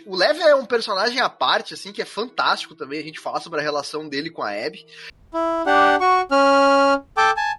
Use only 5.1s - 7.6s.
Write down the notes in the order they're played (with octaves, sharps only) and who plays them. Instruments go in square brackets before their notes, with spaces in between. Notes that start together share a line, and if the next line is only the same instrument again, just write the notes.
[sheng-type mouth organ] E4
D4 G4 F#5
F#4 C#6
C#4 F6
A4 G5 A5 D6
G#5 A5